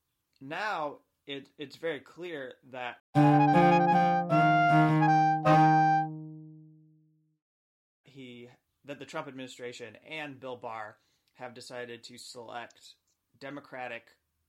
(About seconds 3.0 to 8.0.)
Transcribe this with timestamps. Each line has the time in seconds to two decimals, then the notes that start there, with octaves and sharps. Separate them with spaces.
3.16 D3 G5
3.23 G#5
3.32 G5
3.39 G#5
3.47 G5
3.54 F3 G#5
3.62 G5
3.72 G#5
3.79 G5
3.87 G#5
3.92 F3 G5
4.31 D#3 F5
4.70 D#3
5.02 G#5
5.08 G5
5.46 D#3 C5 D#5 G5